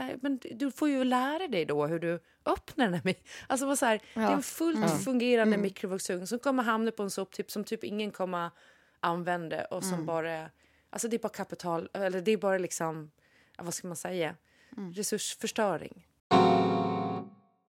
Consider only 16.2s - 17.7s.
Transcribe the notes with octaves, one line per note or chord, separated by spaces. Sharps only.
A1 C#3 F#3 C4 F#4 F5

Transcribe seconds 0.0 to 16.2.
Men du får ju lära dig då hur du öppnar den här. Alltså, så här, Det är en fullt fungerande mikrovågsugn som kommer hamna på en soptipp som typ ingen kommer använda och som bara... Alltså det är bara kapital, eller det är bara liksom, ja, vad ska man säga, resursförstöring.